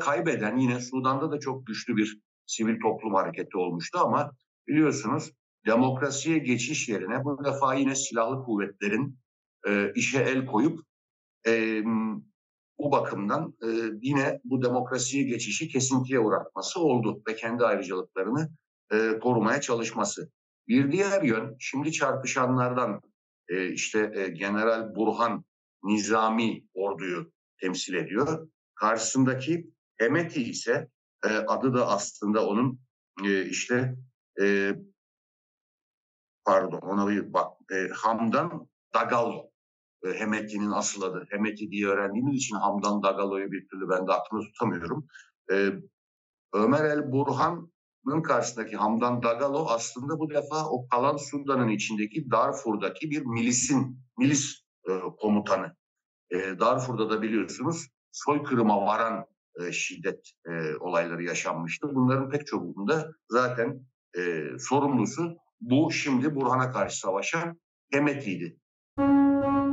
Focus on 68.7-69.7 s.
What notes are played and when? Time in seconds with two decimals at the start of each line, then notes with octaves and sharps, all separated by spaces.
68.98 C#4
69.42 C#4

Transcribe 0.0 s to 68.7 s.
kaybeden yine Sudan'da da çok güçlü bir sivil toplum hareketi olmuştu ama biliyorsunuz demokrasiye geçiş yerine bu defa yine silahlı kuvvetlerin e, işe el koyup e, bu bakımdan e, yine bu demokrasiye geçişi kesintiye uğratması oldu ve kendi ayrıcalıklarını e, korumaya çalışması. Bir diğer yön şimdi çarpışanlardan e, işte e, General Burhan Nizami orduyu temsil ediyor. Karşısındaki Hemeti ise e, adı da aslında onun e, işte e, pardon ona bir bak e, Hamdan Dagalo e, Hemeti'nin asıl adı. Hemeti diye öğrendiğimiz için Hamdan Dagalo'yu bir türlü ben de aklımda tutamıyorum. E, Ömer El Burhan'ın karşısındaki Hamdan Dagalo aslında bu defa o kalan Sudan'ın içindeki Darfur'daki bir milisin, milis e, komutanı. E, Darfur'da da biliyorsunuz soykırıma varan e, şiddet e, olayları yaşanmıştı. Bunların pek çoğunda zaten e, sorumlusu bu şimdi Burhan'a karşı savaşan Hemeti'ydi.